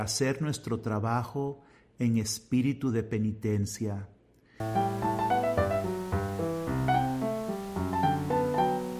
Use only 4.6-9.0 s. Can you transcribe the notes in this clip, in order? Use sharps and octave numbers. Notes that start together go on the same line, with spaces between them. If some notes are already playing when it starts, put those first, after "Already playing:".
Already playing: A2
G3 G5
A2 A5
A5
B3 F#5
E5
G2 D5
E5
F#3
G2
E3
C2
F#5
C3 G5
A3
G3
F#2
A5
D3 G5
B3 A5
A5
F#3 G5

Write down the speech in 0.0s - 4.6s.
hacer nuestro trabajo en espíritu de penitencia.